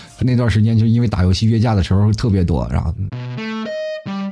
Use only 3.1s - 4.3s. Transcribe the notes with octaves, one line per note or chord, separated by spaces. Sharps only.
B2
A3
D#5
G3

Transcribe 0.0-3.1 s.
那段时间就因为打游戏约架的时候特别多，然后